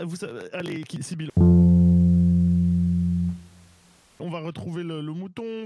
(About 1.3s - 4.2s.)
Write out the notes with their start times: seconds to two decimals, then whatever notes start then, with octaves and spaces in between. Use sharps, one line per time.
1.37 F2 F3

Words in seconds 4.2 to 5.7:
on va retrouver le, le mouton, on